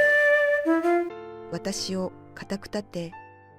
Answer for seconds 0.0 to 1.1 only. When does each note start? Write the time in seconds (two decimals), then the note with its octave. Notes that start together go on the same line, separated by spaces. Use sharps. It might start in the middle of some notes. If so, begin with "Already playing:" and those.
Already playing: D5
0.65 E4
0.83 F4